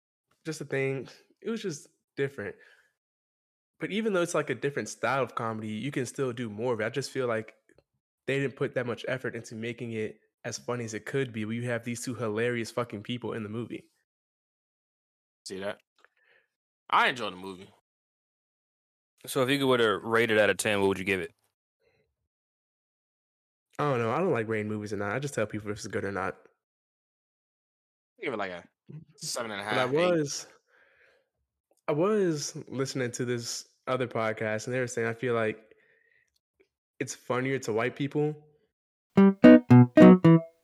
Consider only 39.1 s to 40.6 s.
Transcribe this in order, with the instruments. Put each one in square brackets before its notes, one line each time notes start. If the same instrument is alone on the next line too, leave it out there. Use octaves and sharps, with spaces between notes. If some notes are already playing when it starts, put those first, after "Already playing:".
[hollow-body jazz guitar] G3
B3 D#4
B2
F#3 B3 D#4
E3